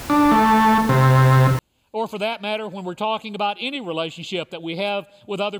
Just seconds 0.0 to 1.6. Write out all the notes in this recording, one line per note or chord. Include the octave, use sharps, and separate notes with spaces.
D4
A3
C3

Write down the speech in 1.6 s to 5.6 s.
Or for that matter, when we're talking about any relationship that we have with other